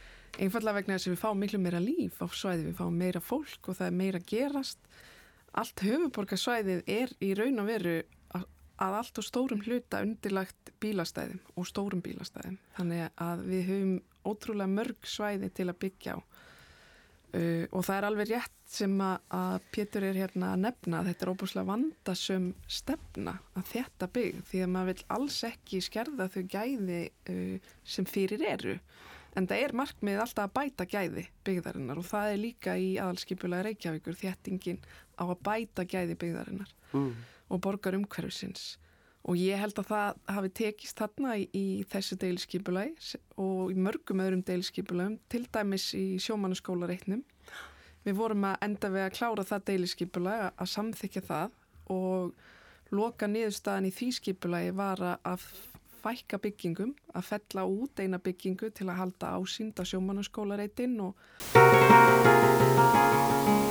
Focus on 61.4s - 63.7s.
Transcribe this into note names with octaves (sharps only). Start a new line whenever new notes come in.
C3 F#4 A#4
C3 C#5
C5
A#3 F#4 A#4
C3
C3 F4 G#4
C3
C3
A#3
C#3 F4 G#4
C#3
C#3
G#3